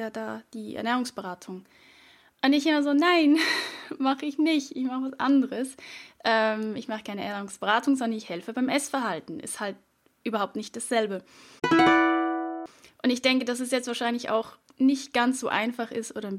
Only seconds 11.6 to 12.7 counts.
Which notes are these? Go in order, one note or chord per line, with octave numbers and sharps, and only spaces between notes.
B4
E4
F#5
D5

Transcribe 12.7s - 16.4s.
Und ich denke, dass es jetzt wahrscheinlich auch nicht ganz so einfach ist oder ein